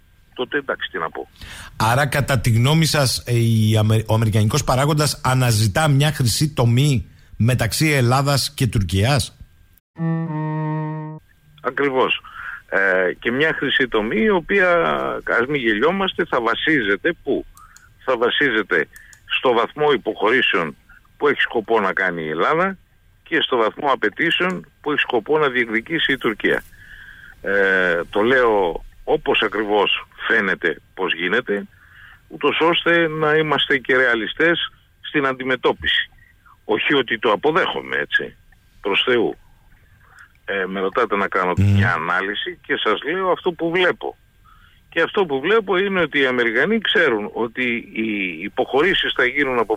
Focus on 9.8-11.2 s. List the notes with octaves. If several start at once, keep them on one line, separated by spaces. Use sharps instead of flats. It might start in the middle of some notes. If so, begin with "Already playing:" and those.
E3
D#3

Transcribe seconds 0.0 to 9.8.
τότε εντάξει τι να πω. Άρα κατά τη γνώμη σας ε, ο Αμερικανικός παράγοντας αναζητά μια χρυσή τομή μεταξύ Ελλάδας και Τουρκίας;